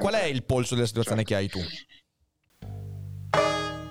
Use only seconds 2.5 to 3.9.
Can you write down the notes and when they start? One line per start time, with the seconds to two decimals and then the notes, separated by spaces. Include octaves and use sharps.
2.62 G1
3.34 D1 D#3 G#3 G#4 D5